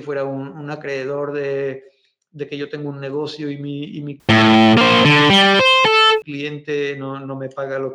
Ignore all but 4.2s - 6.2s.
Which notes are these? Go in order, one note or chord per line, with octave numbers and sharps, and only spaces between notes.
A2
A#3 C5
D3
G3
C5
A4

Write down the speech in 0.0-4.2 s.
fuera un, acreedor de, que yo tengo un negocio y mi,